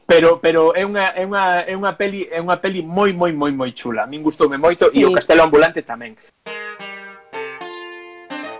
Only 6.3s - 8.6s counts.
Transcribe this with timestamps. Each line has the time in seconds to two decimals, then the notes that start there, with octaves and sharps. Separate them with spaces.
6.46 G#3 A#4
6.79 G3
7.33 C3 A4
7.61 F4
8.30 C4 D4
8.43 A2 D#5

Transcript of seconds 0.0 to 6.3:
pero pero é unha é unha é unha peli é unha peli moi moi moi moi chula. A min gustoume moito sí. e o Castelo Ambulante tamén.